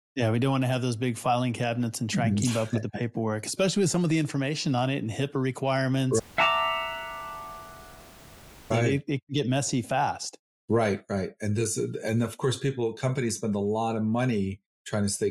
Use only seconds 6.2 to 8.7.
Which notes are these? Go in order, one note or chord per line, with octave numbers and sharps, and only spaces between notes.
E5 F#5 A5 A#5 D6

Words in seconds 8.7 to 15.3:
Right. It, it, can get messy fast. Right, right. And this, and of course, people, companies spend a lot of money trying to stay